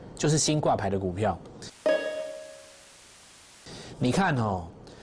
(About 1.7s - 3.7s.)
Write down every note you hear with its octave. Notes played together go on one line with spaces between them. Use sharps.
C#5 D#5